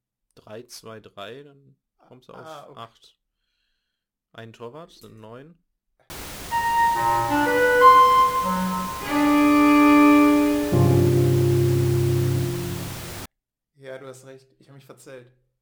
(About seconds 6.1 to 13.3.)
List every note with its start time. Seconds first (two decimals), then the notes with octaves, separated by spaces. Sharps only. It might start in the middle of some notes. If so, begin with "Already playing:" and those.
6.52 A#5
6.95 A#2
7.30 D4
7.46 B4
7.80 C6
8.43 F#3
9.02 D4 G#4
10.72 G2 C3 F3 C#4 F4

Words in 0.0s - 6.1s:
3, 2, 3, dann kommst du auf Ah, okay. 8. Ein Torwart sind 9.